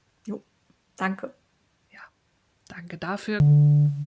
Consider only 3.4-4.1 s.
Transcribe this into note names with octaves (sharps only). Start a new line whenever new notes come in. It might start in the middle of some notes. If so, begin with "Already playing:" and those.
Already playing: D3